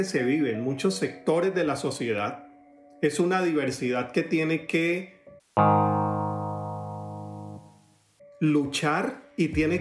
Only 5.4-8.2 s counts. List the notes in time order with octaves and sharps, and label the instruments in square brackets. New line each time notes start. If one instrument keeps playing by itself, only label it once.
[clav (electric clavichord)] G#2 D#3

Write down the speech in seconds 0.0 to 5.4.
se vive en muchos sectores de la sociedad es una diversidad que tiene que